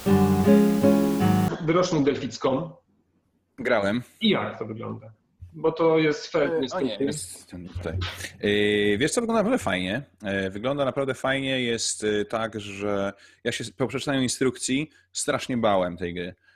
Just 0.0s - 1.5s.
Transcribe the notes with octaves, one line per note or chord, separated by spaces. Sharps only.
F#2 D3 G3
F3 G#3 C#4
E3 G#3 C#4 F4
G#2 D#3 F#3 A#3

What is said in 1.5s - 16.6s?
wyrocznię delficką Grałem. i jak to wygląda? Bo to jest fair, O nie, jest ten tutaj. Yy, Wiesz co, wygląda naprawdę fajnie. Yy, Wygląda naprawdę fajnie. Jest yy, tak, że ja się po przeczytaniu instrukcji strasznie bałem tej gry.